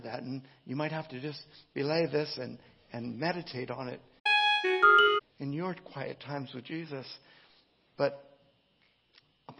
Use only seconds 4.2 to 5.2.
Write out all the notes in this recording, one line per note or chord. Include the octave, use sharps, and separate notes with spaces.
G#5
F#4
G#4 D#6 F6
G#4 F#7